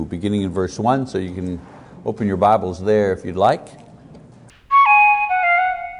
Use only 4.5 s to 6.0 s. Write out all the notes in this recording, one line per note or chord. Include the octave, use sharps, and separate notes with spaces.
C#6
G#5
F#5
F5
F#5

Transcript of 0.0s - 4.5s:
beginning in verse 1, so you can open your Bibles there if you'd like.